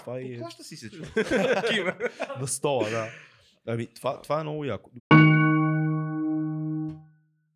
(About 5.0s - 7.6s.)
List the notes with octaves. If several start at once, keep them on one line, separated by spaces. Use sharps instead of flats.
D#3 C#6 F#6 C#7 F7